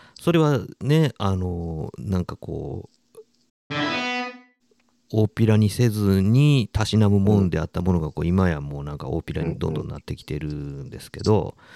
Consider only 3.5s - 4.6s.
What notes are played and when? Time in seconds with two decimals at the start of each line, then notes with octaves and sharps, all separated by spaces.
3.71 D3
3.80 E4
3.89 B3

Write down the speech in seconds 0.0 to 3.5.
それはね、あの、なんかこう、